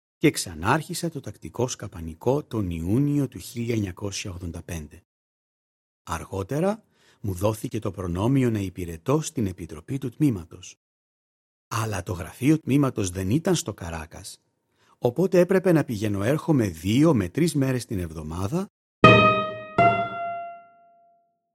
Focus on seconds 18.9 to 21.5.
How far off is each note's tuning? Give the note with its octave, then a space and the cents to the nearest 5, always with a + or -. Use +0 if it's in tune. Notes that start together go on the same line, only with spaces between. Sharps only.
D#5 +15
F5 -25